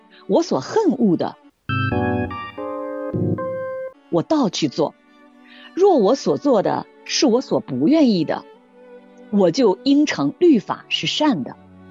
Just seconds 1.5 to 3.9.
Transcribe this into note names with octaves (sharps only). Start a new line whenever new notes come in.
G#2 C3 E6 G6
F#2 A2 B3 D4 F#4 G#5
A#5 D6
D4 G#4 C5
G#2 B2 D#3 F3 F#3
C5